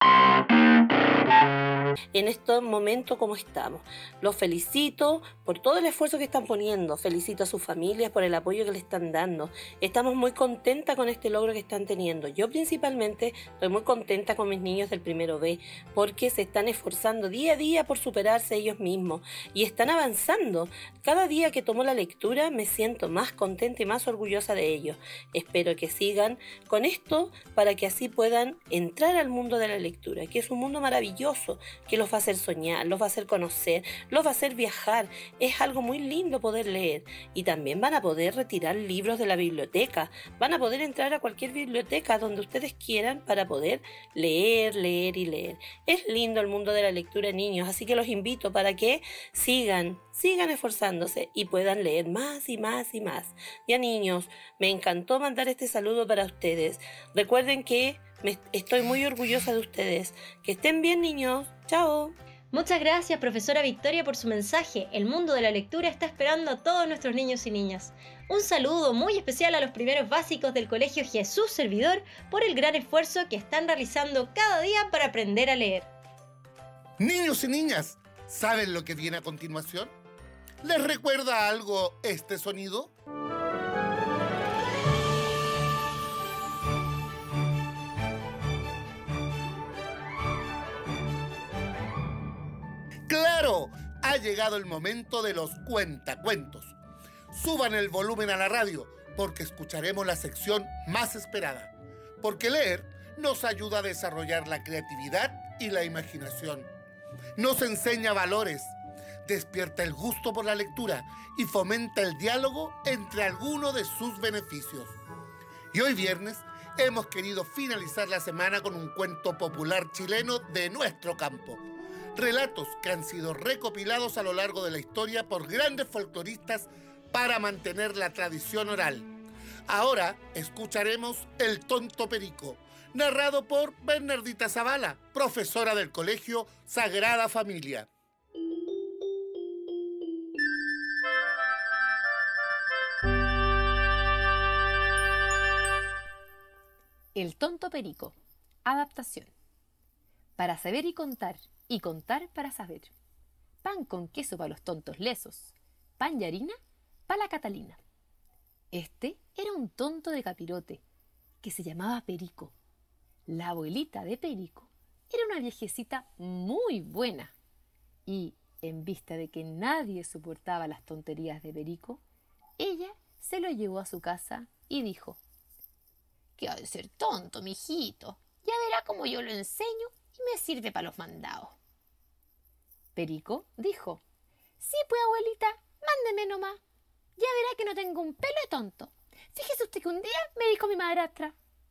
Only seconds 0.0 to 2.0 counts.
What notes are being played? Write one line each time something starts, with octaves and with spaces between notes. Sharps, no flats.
C2 C6
A#3 D#4
A#2 D3
C3 A5
C#3